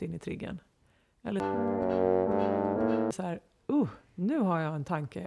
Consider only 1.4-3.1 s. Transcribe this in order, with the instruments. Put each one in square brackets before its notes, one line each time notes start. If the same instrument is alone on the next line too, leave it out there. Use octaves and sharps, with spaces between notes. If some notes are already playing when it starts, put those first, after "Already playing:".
Already playing: [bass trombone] G2 [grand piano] D4
[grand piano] A#3
[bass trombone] F#2 [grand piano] A#4
[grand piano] F#4
[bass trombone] G2 [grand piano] A3
[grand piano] D#4
[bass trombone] A2 [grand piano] A#3